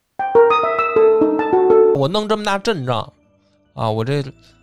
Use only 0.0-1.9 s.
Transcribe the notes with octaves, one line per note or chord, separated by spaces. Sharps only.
G5
A#4
D#6
E5
E6
A4
D#4
A5
F#4
A4